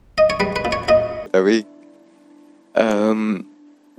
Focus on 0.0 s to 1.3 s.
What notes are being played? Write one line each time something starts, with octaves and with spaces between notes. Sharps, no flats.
D#5
C#5
G3 B4
B4
A#2
C#5
A#2 D#5